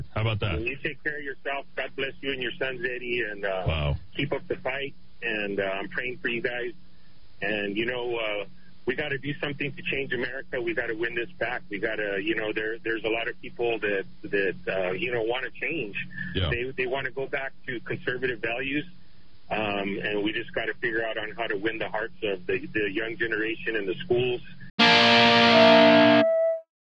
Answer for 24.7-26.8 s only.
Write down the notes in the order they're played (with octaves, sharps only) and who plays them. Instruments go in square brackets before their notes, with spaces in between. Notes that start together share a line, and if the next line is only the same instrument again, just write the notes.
[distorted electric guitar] A#3 D4
[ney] E5